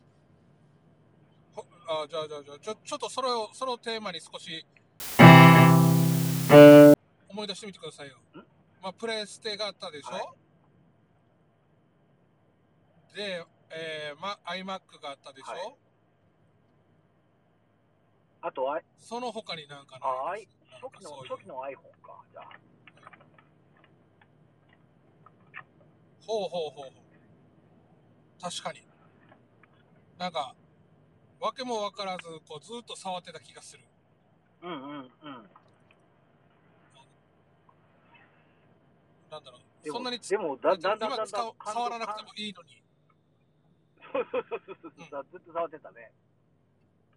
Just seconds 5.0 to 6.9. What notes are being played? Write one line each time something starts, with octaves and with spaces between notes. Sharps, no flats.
C3 E3
D3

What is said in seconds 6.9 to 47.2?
思い出してみてくださいよ。まあ、プレステがあったでしょ、は で、えー、ま、iMac があったでしょ、はい あと、あいその他になんかないですなん初期の、ういう初期の iPhone か。じゃあ、ほうほうほうほう。確かに。なんか、わけもわからず、こう、ずっと触ってた気がする。うんうんうん。なんだろう。そんなにつでもだ、だんだんだんだん触らなくてもいいのに。そうそうそうそうそう、ずっと触ってたね。